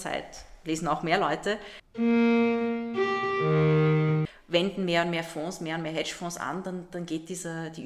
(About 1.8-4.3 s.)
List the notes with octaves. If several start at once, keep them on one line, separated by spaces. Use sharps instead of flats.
A#3
G4
D#3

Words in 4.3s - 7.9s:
wenden mehr und mehr Fonds, mehr und mehr Hedgefonds an, dann, dann geht dieser, die